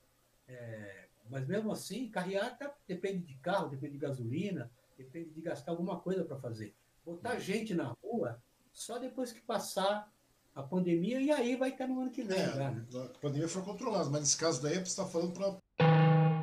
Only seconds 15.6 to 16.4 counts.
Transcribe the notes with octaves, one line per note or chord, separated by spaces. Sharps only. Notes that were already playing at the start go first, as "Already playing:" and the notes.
D#3 B4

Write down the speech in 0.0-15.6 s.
é, mas mesmo assim, carreata depende de carro, depende de gasolina, depende de gastar alguma coisa para fazer. Botar uhum. gente na rua só depois que passar a pandemia e aí vai estar no ano que vem. É, né? A pandemia foi controlada, mas nesse caso daí você está falando para.